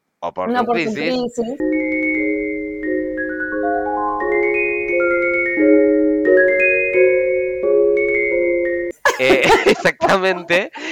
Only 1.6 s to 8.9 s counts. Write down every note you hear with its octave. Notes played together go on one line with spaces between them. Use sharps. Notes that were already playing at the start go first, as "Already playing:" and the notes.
Already playing: D#4 F#4 C5 A#6
C#7
C7
C#7
C#7
D#4 G#4 C#5 C7
D#4 F#4 C5 A#6
G#6
F#6
F#6
D#4 G#4 C5 C#6
F5
F#5
G#5
C6
C#6
F4 G#4 C#5 A#6
C7
C#7
D#7
F4 C5 C#7
F6
C7
C#7
C#7
A#6
D#4 G#4 C#5
F#4 A#4 C#5 A#6
G#6
C7
D#7
F#4 C5 C#7
F4 G#4 C#5
C#7
C#7
C7
F4 C5
A#6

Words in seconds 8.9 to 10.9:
eh, exactamente,